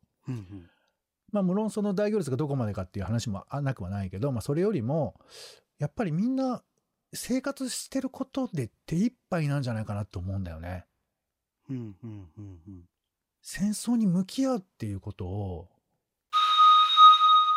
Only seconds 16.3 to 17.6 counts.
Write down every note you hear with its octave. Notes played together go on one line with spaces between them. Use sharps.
D#6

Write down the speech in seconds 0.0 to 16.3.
うん、うん。まあ無論その大行列がどこまでかっていう話もあなくはないけど、まあそれよりも、やっぱりみんな生活してることで手一杯なんじゃないかなと思うんだよね。うん、うん、うん、うん。戦争に向き合うっていうことを、